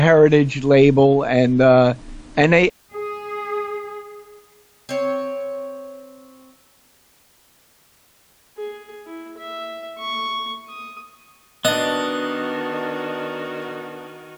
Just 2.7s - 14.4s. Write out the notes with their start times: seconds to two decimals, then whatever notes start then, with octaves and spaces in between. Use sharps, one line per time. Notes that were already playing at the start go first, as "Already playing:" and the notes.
2.93 G#4
4.89 C4 C#5
8.57 G#4
9.06 E4
9.37 E5
9.97 C#6
10.68 D#6
11.65 D#3 B3 D4 F#4 D#5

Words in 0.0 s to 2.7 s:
Heritage label, and uh, and they